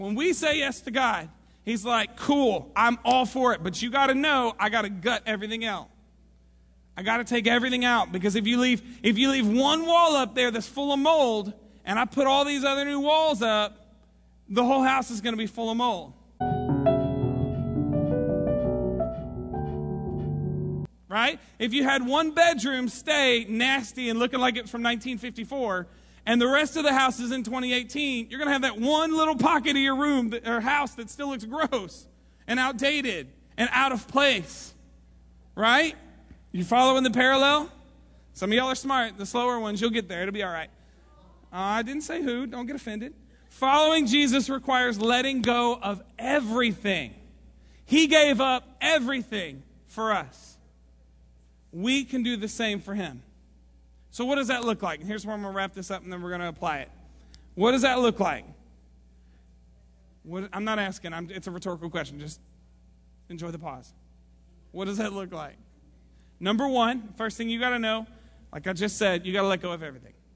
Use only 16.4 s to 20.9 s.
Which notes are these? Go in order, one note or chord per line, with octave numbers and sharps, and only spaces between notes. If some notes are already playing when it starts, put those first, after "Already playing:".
Already playing: E1 F#5
E1
C#3
F#3 E5
E1
B2
F#1
F#1
D3
A1 D5
A1 B4
F#3 D5
B1 D5
B1
F#3
F#3 E5
E1
B2
D2 G5
D2
F#3
G1
G1
F#3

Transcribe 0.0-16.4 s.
When we say yes to God, He's like, cool, I'm all for it, but you got to know I got to gut everything out. I got to take everything out because if you leave if you leave one wall up there that's full of mold and I put all these other new walls up, the whole house is going to be full of mold